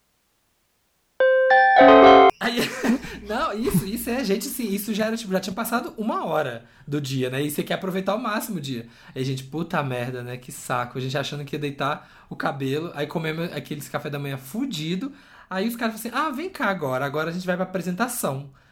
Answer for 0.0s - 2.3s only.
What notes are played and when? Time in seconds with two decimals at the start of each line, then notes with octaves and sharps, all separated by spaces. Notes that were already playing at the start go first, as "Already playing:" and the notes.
1.20 C5
1.50 G5 A6
1.76 C#4 C5 E5 F#5
1.88 A4 C6 D#6
2.02 G4 F5 F#5 C6